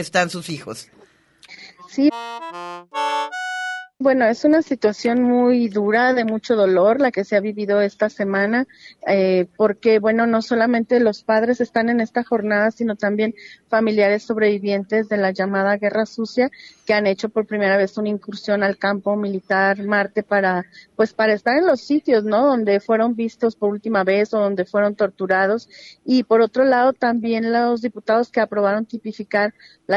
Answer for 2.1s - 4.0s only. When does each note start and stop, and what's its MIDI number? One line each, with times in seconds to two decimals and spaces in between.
2.11 2.39 58
2.40 2.50 64
2.52 2.78 53
2.94 3.24 62
2.94 3.24 69
2.94 3.24 73
3.32 3.82 78